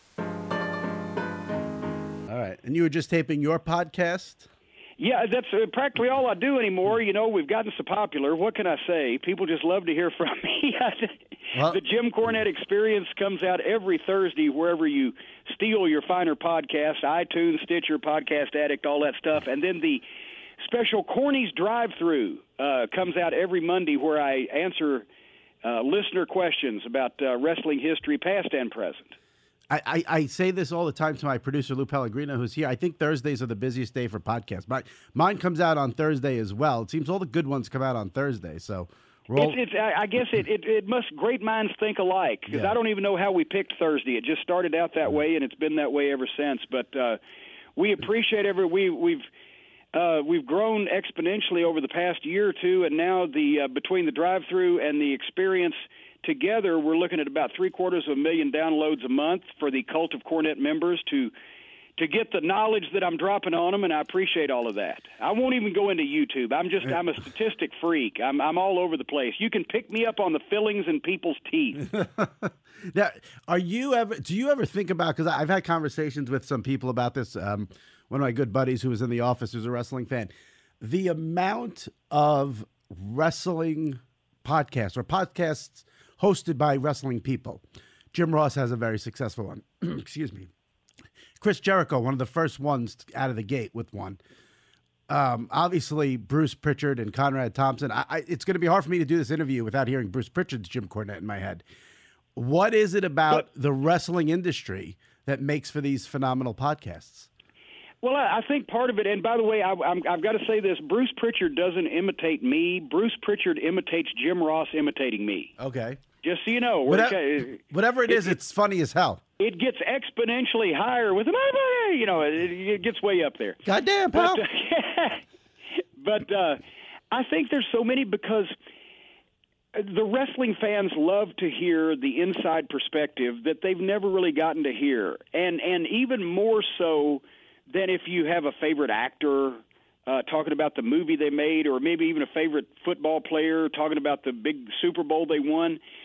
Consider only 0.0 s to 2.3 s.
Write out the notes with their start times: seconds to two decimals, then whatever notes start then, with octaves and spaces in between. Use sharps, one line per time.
0.18 G2 F3 G#3
0.51 G2 F3 G#3 D5
0.61 D5
0.73 D5
0.83 G2 F3 G#3
1.16 G2 F3 G#3 B4
1.49 F2 D#3 G#3 D#5
1.82 F2 D#3 G#3